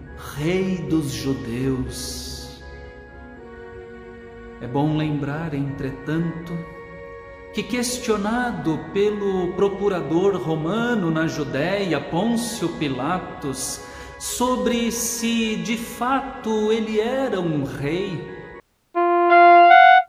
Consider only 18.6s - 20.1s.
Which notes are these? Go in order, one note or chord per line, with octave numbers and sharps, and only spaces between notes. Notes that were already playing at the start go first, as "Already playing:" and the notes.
F4
F5
F#5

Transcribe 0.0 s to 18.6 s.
Rei dos Judeus. É bom lembrar, entretanto, que questionado pelo procurador romano na Judéia, Pôncio Pilatos, sobre se de fato ele era um rei,